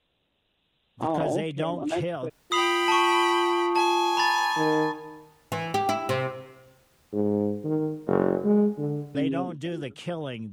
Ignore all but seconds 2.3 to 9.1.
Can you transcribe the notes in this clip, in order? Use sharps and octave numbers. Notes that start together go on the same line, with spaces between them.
F4 G5 B5 D#6 C7 F7
A5 C#6
G#5 A5
A#5 B5 A6
D#3
E3
G4
E4
C3
G#2
D#3
F#1
G#3
D3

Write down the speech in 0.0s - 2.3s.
Oh, Because okay. they don't Well, kill.